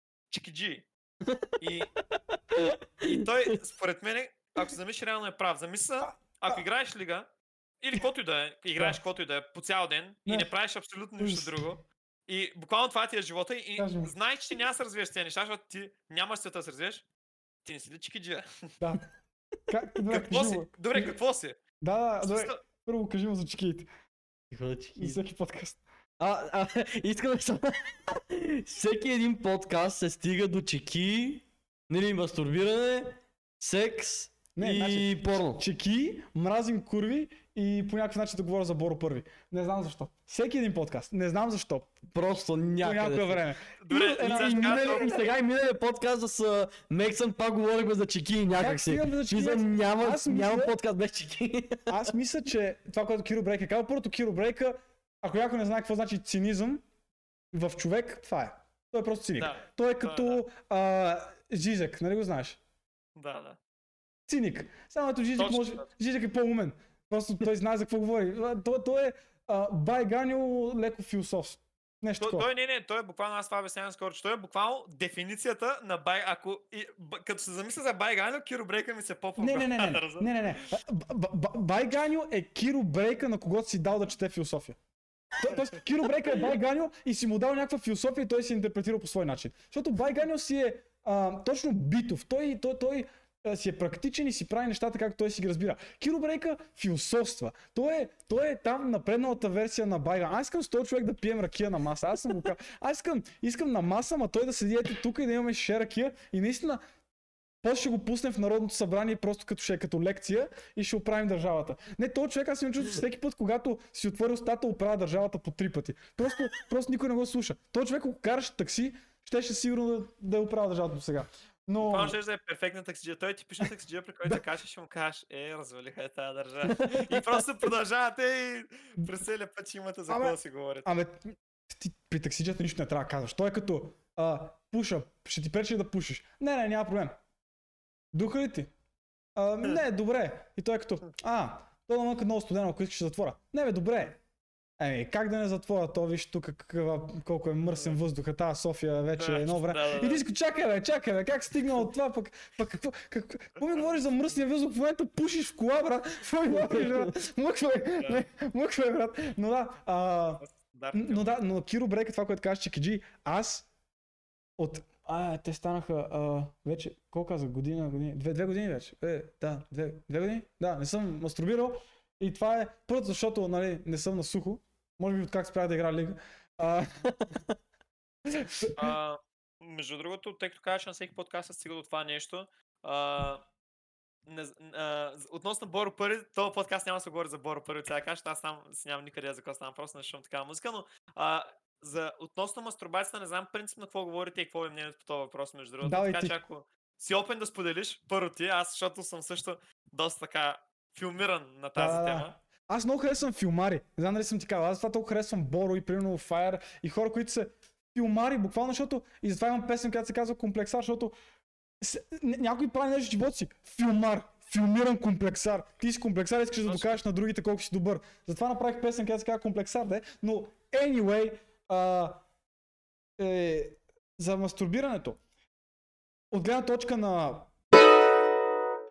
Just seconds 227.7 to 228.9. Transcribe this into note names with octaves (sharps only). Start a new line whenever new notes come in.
D#4 F#4 A4 B4 C#5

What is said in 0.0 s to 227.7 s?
чикиджи. И, и той, според мен, ако се замислиш, реално е прав. Замисля, ако играеш лига, или каквото и да е, играеш каквото и да е по цял ден и Не. не правиш абсолютно нищо друго, и буквално това ти е живота и знаеш, че няма да се развиеш тези неща, защото ти нямаш света да се развиеш, ти не си ли чикиджия. Да. Как, добре, Какво кажи си? му. Добре, какво си? Да, да, добре. Първо кажи му за чекиите. Тихо да чеки. За всеки подкаст. А, а, искам да съм... Всеки един подкаст се стига до чеки, нали, мастурбиране, секс Не, и значи, порно. Чеки, мразим курви и по някакъв начин да говоря за Боро първи. Не знам защо. Всеки един подкаст. Не знам защо. Просто По някъде. някое си. време. Добре, И- сега И, кажа минали, и сега и миналия подкаст с Мексън пак говорихме за чеки и някак си. стигаме за чеки? Няма, Аз мисля- няма подкаст без чеки. Аз мисля, че това, което Киро Брейка казва, първото Киро Брейка, ако някой не знае какво значи цинизъм в човек, това е. Той е просто циник. Да, Той е да, като а, Жижек, нали го знаеш? да, да. Циник. Само ето Жижек, Точно може... Жижек е по-умен. Просто той знае за какво говори. Той, той е а, байганил леко философ. Нещо Той, той не, не, той е буквално, аз това обяснявам скоро, че той е буквално дефиницията на бай, ако, и, б, като се замисля за байганил, Киро Брейка ми се попва. Не, не, не, не, не, не, не, не. Б- б- б- Байганю е Киро Брейка, на когото си дал да чете философия. То- Тоест, Киро Брейка е Байганю и си му дал някаква философия и той си е интерпретирал по свой начин. Защото Байганю си е а, точно битов. Той, той, той си е практичен и си прави нещата както той си ги разбира. Киро Брейка философства. Той е, той е там напредналата версия на Байган. Аз искам с този човек да пием ракия на маса. Аз съм го. Аз искам, искам на маса, ма той да седи ето тук и да имаме ше ракия и наистина после ще го пуснем в Народното събрание просто като ще е като лекция и ще оправим държавата. Не, този човек аз имам чувство, всеки път, когато си отвори устата, оправя държавата по три пъти. Просто, просто никой не го слуша. Този човек, ако караше такси, щеше сигурно да, да е оправя държавата до сега. Но... Това ще да е перфектна таксиджия. Той е типичен таксиджия, при който кажеш, ще му кажеш, е, развалиха е тази държава. и просто продължавате и през целия път ще имате за какво да си говорите. Аме, ти при таксиджията нищо не трябва да казваш. Той е като а, пуша, ще ти пречи да пушиш. Не, не, няма проблем. Духа ли ти? А, не, добре. И той е като, а, то да мъка много студено, ако искаш ще затворя. Не, бе, добре. Еми, как да не затворя то, виж тук каква, колко е мръсен въздуха, тази София вече е едно време. да, да, И ти си чакай бе, чакай бе, как стигнал от това, пък, пък какво, какво, какво ми говориш за мръсния въздух, в момента пушиш в кола, брат, какво ми говориш, брат, мъквай, мъквай, брат, но да, а, но да, но Киро Брейка, това, което казваш, че Киджи, аз от... А, те станаха а, вече, колко казах, година, година, две, две години вече. Е, да, две, две години? Да, не съм мастурбирал. И това е първото, защото нали, не съм на сухо. Може би от как спрях да игра лига. А, А, между другото, тъй като казваш на всеки подкаст се стига до това нещо, а, не, а, относно Боро Първи, този подкаст няма да се говори за Боро Първи, сега кажа, аз там си нямам никъде за какво ставам, просто не слушам такава музика, но а, за, относно мастурбацията не знам принципно какво говорите и какво е мнението по този въпрос, между другото. Давай така ти. че ако си опен да споделиш, първо ти, аз защото съм също доста така филмиран на тази да, да. тема. Аз много харесвам филмари. Не знам дали съм ти казал. Аз това толкова харесвам Боро и примерно Fire и хора, които са филмари, буквално, защото и затова имам песен, която се казва Комплексар, защото някой прави нещо в живота си. Филмар. Филмиран комплексар. Ти си комплексар искаш да докажеш на другите колко си добър. Затова направих песен, която се казва комплексар, да е. Но, anyway, а, е, за мастурбирането. От гледна точка на